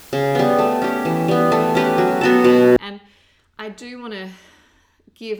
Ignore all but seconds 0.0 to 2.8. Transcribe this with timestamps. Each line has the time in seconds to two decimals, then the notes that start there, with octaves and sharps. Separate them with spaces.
0.13 C#3
0.35 G3 B3
0.59 A3
0.82 C#4 G4
1.05 E3
1.28 G3 B3
1.52 A3
1.75 C#4 G4 B4
1.98 F#3
2.21 B3 F#4 A4
2.44 B2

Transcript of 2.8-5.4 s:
And I do want to give